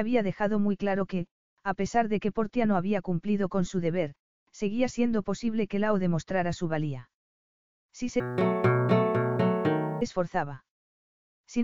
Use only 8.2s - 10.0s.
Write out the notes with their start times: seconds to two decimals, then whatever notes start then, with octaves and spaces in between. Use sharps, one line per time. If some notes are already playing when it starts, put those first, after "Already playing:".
Already playing: B2
8.38 F#3 A3
8.64 B2
8.89 F#3 A3
9.15 B2
9.39 F#3 A3
9.65 D#3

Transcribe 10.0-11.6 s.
esforzaba. Si